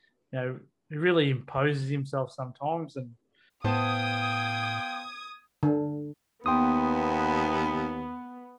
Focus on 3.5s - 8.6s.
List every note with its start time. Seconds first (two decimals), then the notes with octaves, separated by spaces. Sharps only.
3.64 A2 B3 C5 F5 G5 A5 D#6 G#6
5.63 D3
6.46 D#2 B3 G5 C6 D#6